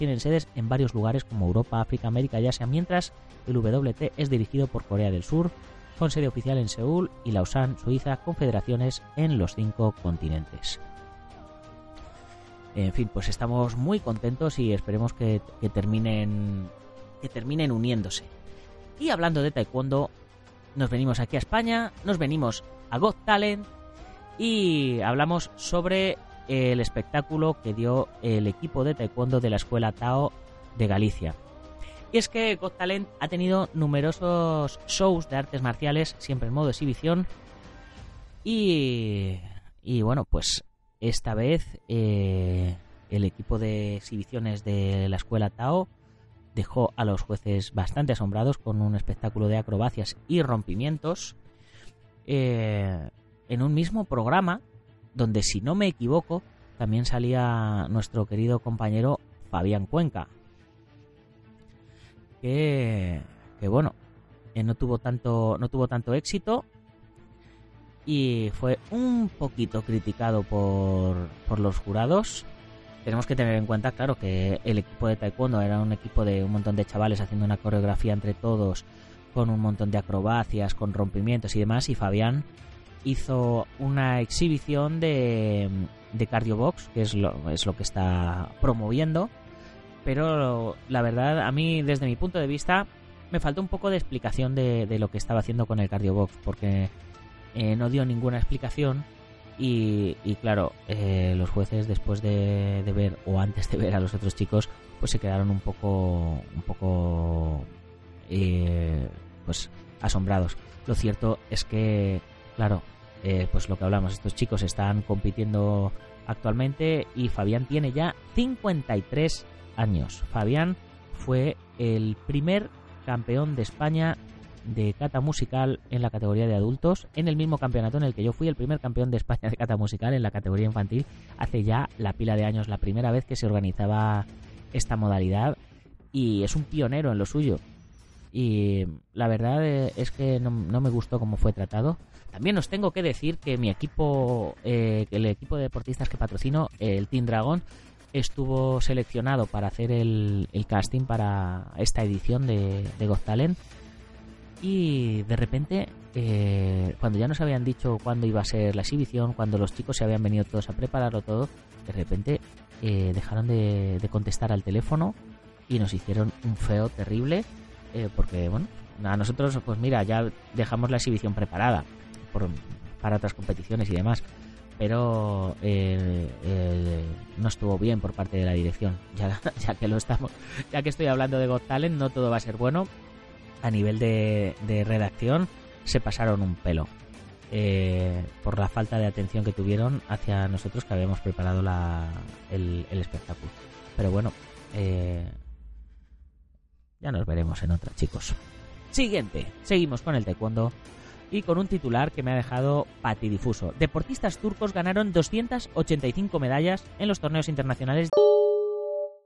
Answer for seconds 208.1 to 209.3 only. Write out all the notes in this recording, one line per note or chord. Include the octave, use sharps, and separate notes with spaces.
G#4 D5